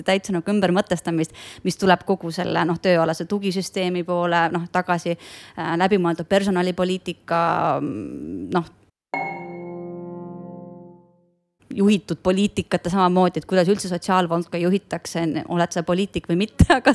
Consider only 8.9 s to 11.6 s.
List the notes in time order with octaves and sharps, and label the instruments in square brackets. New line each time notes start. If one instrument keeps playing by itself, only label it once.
[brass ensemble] C2 F3 [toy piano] G5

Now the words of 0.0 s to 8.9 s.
ja täitsa nagu ümbermõtestamist. mis tuleb kogu selle noh, tööalase tugisüsteemi poole noh tagasi äh, läbimõeldud personalipoliitika noh